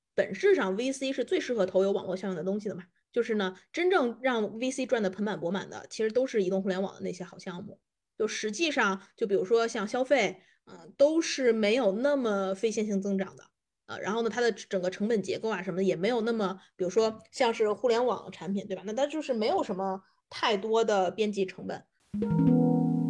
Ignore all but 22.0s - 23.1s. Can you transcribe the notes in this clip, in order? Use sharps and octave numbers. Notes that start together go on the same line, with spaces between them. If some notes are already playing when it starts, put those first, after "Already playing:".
G#3
A#4
E3
C#4
B3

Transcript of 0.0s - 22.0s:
本质上 VC 是最适合投有网络效应的东西的嘛。就是呢，真正让 VC 赚的盆满钵满的，其实都是移动互联网的那些好项目。就实际上，就比如说像消费，嗯，都是没有那么非线性增长的，呃，然后呢，它的整个成本结构啊什么的也没有那么，比如说像是互联网产品，对吧？那它就是没有什么太多的边际成本。